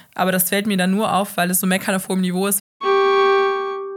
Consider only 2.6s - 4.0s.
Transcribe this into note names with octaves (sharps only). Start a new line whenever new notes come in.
G4 C#6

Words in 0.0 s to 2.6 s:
Aber das fällt mir dann nur auf, weil es so meckern auf hohem Niveau ist,